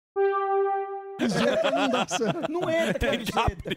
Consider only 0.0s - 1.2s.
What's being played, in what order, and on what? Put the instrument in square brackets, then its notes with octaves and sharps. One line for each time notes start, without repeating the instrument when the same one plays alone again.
[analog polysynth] G4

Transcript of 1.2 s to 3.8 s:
Camiseta não dá. Não entra camiseta.